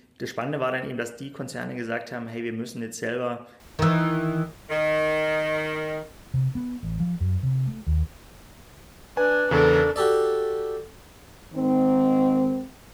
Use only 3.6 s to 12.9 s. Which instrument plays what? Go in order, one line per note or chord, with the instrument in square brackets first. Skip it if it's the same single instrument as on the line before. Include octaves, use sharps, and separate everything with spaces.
[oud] D#3 E3
[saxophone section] D#3
[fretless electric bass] C3
B3
A1
F3
F#2
C3
A3
D#2
[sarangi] D4 [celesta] B4 [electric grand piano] G#5
[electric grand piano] E2 C#3 [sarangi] D4 [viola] A4 A#4
[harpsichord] F#4 G4 A4 D5
[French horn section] G#2 D#3 C4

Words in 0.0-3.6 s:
das Spannende war dann eben, dass die Konzerne gesagt haben, hey, wir müssen jetzt selber